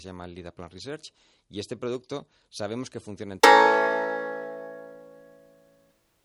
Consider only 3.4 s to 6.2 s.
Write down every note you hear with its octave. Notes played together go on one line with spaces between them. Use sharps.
E3 A3 C#4 A#5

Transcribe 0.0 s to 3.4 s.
se llama Lida Plant Research. Y este producto sabemos que funciona en